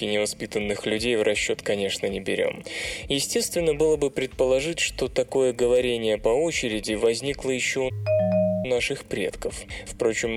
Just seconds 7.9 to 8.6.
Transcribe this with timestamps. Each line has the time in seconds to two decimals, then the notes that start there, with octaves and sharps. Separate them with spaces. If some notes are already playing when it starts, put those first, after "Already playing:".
Already playing: G#2
8.07 D#5
8.19 F#3
8.32 D#5